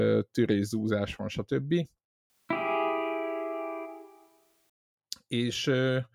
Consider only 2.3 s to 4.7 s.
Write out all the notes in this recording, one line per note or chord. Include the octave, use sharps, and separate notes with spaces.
E4 G4 G#4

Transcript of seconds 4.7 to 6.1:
És